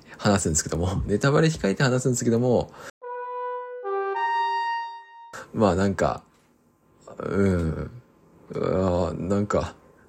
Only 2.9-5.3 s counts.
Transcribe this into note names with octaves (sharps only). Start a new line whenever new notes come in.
B4
G4
A#5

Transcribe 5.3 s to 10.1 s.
まあなんか、うん、あーなんか、